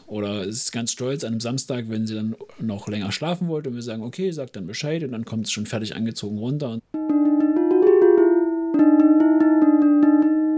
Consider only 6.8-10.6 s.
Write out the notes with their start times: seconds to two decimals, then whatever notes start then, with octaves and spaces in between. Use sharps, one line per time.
6.94 D#4
7.10 D4
7.25 D#4
7.41 D#4
7.56 F4
7.71 F#4
7.82 G#4
7.87 G4
8.02 F4
8.18 E4
8.74 D4
8.79 D#4
9.00 D#4
9.20 E4
9.40 D#4
9.62 D4
9.82 D4
10.03 D#4
10.22 D#4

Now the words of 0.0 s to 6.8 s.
Oder ist ganz stolz an einem Samstag, wenn sie dann noch länger schlafen wollte und wir sagen, okay, sagt dann Bescheid und dann kommt es schon fertig angezogen runter und